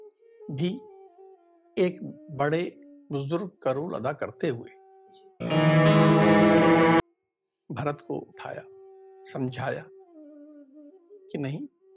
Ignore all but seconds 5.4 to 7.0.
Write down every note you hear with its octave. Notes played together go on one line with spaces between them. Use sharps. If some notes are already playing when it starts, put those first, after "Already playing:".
Already playing: A#1
D#3 E3
G#3
G#2 E3
A#1